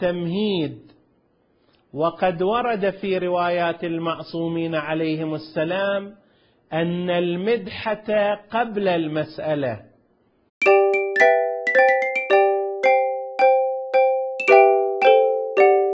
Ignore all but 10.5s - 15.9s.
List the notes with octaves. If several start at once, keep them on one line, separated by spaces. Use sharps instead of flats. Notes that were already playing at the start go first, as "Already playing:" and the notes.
D7
G4 D5 G5 E7
D7
A6
B4 E5 G5 B6
B6
C5 G5 A6
B6
C7
D7
G4 D5 G5
C5 G5 C7
C5 G5
C5 G5
E7
G4 B4 E5 G5 D7
A4 C5 G5 E7
G4 D5 F#5